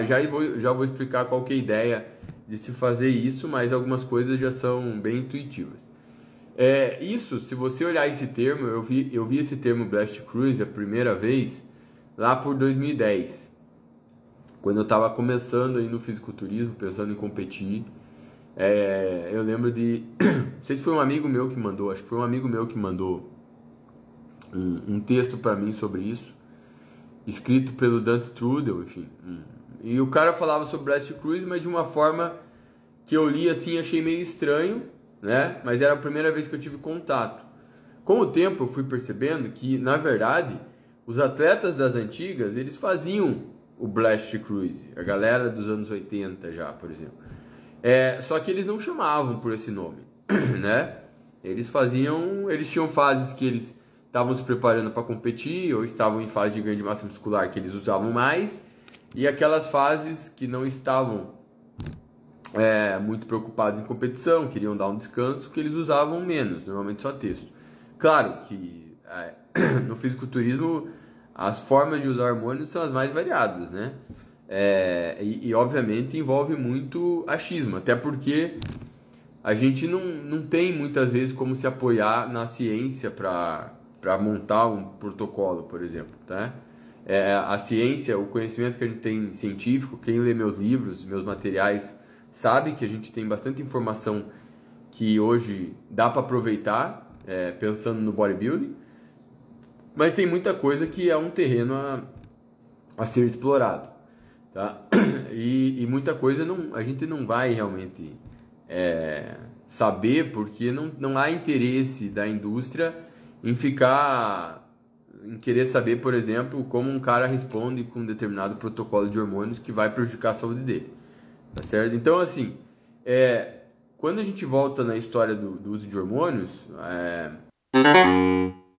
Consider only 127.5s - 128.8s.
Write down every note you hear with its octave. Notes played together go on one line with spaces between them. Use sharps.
C3
D3
F#3
F#2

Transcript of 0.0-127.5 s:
Já vou, já vou explicar qual que é a ideia de se fazer isso, mas algumas coisas já são bem intuitivas. É, isso, se você olhar esse termo, eu vi, eu vi esse termo Blast Cruise a primeira vez lá por 2010, quando eu estava começando aí no fisiculturismo, pensando em competir. É, eu lembro de, não sei se foi um amigo meu que mandou, acho que foi um amigo meu que mandou um, um texto para mim sobre isso, escrito pelo Dante Trudel, enfim. E o cara falava sobre Blast Cruise, mas de uma forma que eu li assim, achei meio estranho né? Mas era a primeira vez que eu tive contato. Com o tempo eu fui percebendo que, na verdade, os atletas das antigas, eles faziam o Blast Cruise, a galera dos anos 80 já, por exemplo. É, só que eles não chamavam por esse nome, né? Eles faziam, eles tinham fases que eles estavam se preparando para competir ou estavam em fase de grande massa muscular que eles usavam mais e aquelas fases que não estavam é, muito preocupados em competição, queriam dar um descanso, que eles usavam menos, normalmente só texto. Claro que é, no fisiculturismo as formas de usar hormônios são as mais variadas, né? É, e, e, obviamente envolve muito achismo, até porque a gente não, não tem muitas vezes como se apoiar na ciência para montar um protocolo, por exemplo, tá? É, a ciência, o conhecimento que a gente tem científico, quem lê meus livros, meus materiais, sabe que a gente tem bastante informação que hoje dá para aproveitar, é, pensando no bodybuilding, mas tem muita coisa que é um terreno a, a ser explorado, tá? E, e, muita coisa não, a gente não vai realmente é, saber porque não, não há interesse da indústria em ficar em querer saber, por exemplo, como um cara responde com um determinado protocolo de hormônios que vai prejudicar a saúde dele. Tá certo? Então, assim, é, quando a gente volta na história do, do uso de hormônios, é,